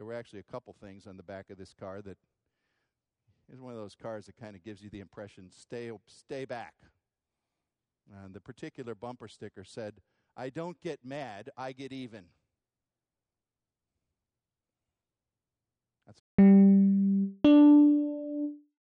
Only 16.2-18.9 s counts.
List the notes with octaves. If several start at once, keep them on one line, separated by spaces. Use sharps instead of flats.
G3
D4